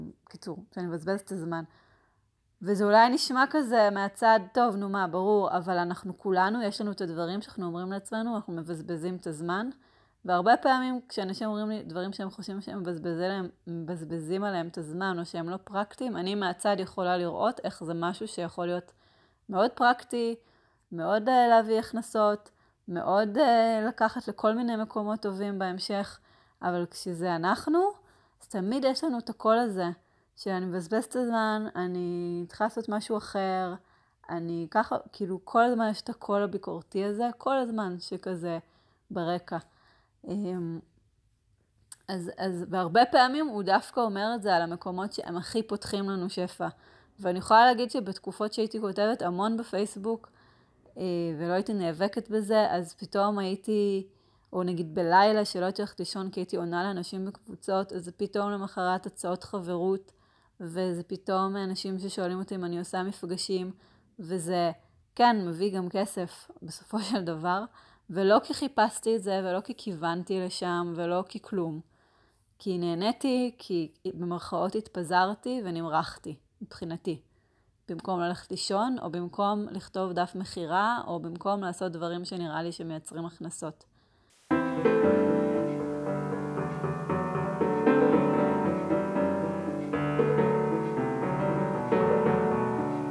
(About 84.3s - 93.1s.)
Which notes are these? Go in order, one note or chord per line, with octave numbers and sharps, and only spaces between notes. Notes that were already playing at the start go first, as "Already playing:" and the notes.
E3 C4 E4
E3
A3 C4
G2 G3
E3
D3
D2
D2 G3
D2
E2
E2
E2 F#3
E2
G3
D3 F#3 A3
D3 A3 C4
G3 B3
D3 F#3 A3
F#3
F#2 G3
E3 F#3
E3 G3
F#2 G3
E3
D3
D2
D2 A3
B3
F#3 A3
D2
E3
C3
D2 F#3
G3
E3
F#3
B2
F#3 A3
E2
G3 B3
E2 F#3 A3
B2
D3